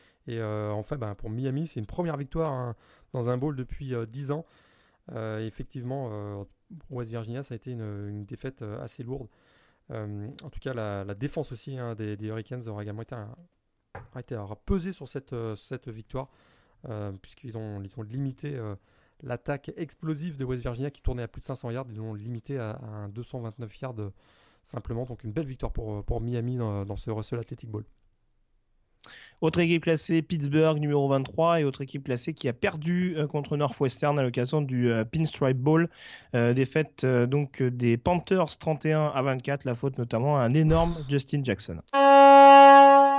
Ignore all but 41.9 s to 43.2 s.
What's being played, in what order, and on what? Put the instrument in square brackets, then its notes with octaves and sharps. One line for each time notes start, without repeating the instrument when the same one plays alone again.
[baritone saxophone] C#4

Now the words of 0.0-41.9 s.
Et euh, en fait, ben, pour Miami, c'est une première victoire hein, dans un bowl depuis 10 euh, ans. effectivement, pour West Virginia, ça a été une, défaite assez lourde. en tout cas, la, défense aussi hein, des, Hurricanes aura également été, pesé sur cette, victoire, puisqu'ils ont, ils ont limité l'attaque explosive de West Virginia qui tournait à plus de 500 yards. Ils l'ont limité à, un 229 yards euh, simplement. Donc une belle victoire pour, euh, pour Miami dans, ce Russell Athletic Bowl. Autre équipe classée, Pittsburgh numéro 23 et autre équipe classée qui a perdu euh, contre Northwestern à l'occasion du Pinstripe Bowl. défaite donc des Panthers 31 à 24, la faute notamment à un énorme Justin Jackson.